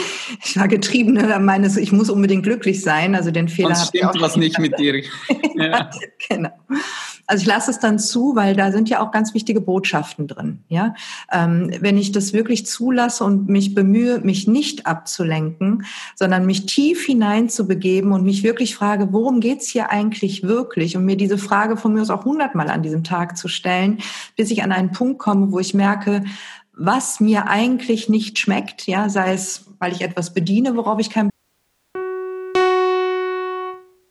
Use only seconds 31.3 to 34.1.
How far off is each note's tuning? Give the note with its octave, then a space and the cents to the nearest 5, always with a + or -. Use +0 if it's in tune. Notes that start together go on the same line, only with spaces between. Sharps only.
F#4 +15
F#4 +0